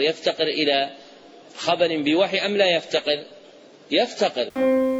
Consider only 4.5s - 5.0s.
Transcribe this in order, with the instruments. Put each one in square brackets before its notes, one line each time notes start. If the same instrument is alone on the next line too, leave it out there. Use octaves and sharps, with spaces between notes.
[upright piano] C4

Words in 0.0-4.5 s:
يفتقر إلى خبر بوحي أم لا يفتقر؟ يفتقر